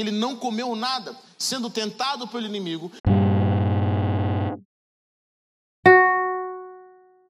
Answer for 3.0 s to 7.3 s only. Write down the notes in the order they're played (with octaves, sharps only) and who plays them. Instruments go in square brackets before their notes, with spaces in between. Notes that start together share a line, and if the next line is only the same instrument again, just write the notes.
[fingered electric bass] G2 A#2 G3
[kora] F#4